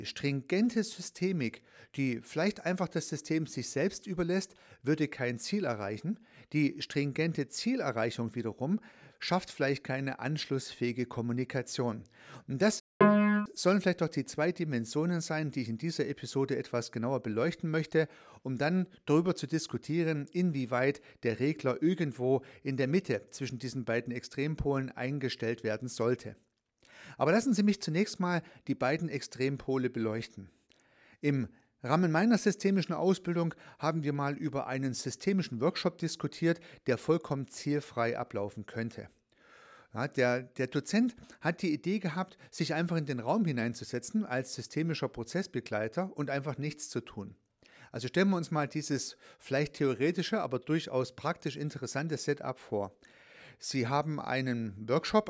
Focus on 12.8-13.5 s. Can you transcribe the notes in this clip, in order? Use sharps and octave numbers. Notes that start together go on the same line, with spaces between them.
G#3